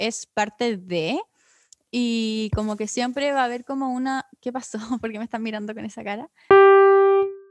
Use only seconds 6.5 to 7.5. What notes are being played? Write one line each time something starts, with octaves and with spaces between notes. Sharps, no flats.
G4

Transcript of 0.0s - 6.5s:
es parte de, y como que siempre va a haber como una, ¿qué pasó? Porque me están mirando con esa cara.